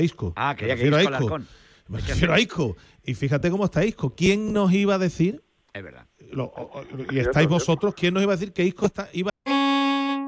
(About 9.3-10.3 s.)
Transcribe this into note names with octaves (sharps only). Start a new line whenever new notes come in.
C#4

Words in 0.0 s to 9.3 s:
a Isco. Ah, que refiero a Isco. Me que refiero a. Isco. Y fíjate cómo está Isco. ¿Quién nos iba a decir Es verdad. lo- o- o- y estáis vosotros, ¿quién nos iba a decir que Isco está, iba